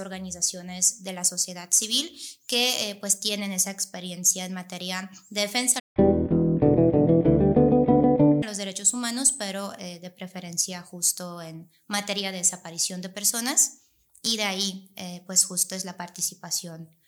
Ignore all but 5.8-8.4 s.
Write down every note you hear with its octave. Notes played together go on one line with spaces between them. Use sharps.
E1 E2 B2 G3
E1 E2 B2
E1 E2 B2 D3
E3
E1 E2 B2 D3
E3
D2 D3 E3
G3
D2 D3 B3
B3
D2 D3 B3
B3
D3 D4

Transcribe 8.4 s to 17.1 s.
de los derechos humanos, pero eh, de preferencia justo en materia de desaparición de personas. Y de ahí, pues justo es la participación